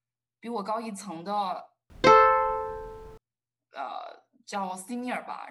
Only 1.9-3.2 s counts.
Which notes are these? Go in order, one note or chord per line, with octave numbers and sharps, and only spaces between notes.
A4 C5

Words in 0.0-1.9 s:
比我高一层的，